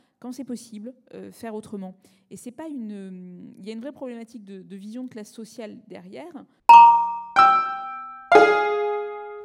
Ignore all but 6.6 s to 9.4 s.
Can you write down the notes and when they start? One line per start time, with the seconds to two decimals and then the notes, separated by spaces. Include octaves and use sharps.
6.69 A#5 D6
7.36 G5 E6
8.32 G#4 F5